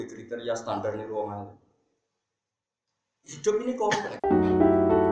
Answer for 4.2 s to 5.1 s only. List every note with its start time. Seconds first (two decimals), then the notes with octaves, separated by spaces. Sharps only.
4.24 G4
4.30 F#2 F#3 A3 D#4 F#4
4.50 F#4
4.60 E4 G4
4.89 F#4 A4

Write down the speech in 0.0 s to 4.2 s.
kriteria standar nih ruang Hidup ini komplek.